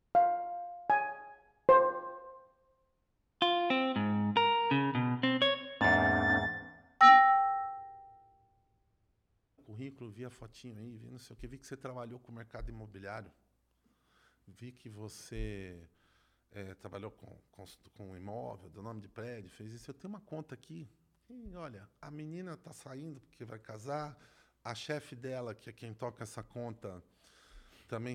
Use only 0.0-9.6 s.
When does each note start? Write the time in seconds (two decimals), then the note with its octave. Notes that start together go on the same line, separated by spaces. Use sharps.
0.15 F5
0.90 G#5
1.69 C5
3.42 F4
3.70 C4
3.96 G#2
4.37 A#4
4.71 C#3
4.95 B2
5.23 C4
5.42 C#5
5.81 E2 G#2 A#3 C4 D4 A6
7.01 G5 E6 A#6